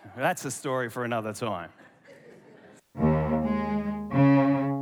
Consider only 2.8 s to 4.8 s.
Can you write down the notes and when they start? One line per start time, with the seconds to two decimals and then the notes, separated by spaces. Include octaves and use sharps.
2.98 D#2
3.43 G#3
4.12 C#3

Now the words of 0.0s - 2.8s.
That's a story for another time.